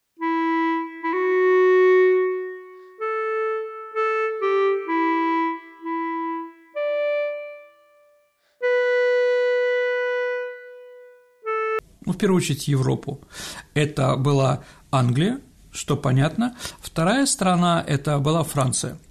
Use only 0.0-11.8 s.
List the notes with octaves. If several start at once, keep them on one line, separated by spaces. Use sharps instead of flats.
E4
E4
F#4
A4
A4
G4
E4
E4
D5
B4
A4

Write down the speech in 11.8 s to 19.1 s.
Ну, в первую очередь, Европу. Это была Англия, что понятно. Вторая страна– это была Франция